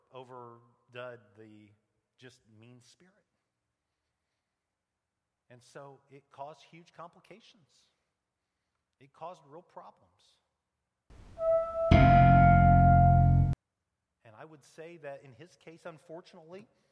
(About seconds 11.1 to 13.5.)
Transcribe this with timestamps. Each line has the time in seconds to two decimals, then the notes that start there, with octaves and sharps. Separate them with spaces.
11.39 E5
11.91 F1 D#2 C3 F5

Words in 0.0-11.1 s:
overdid the just mean spirit. And so it caused huge complications. It caused real problems.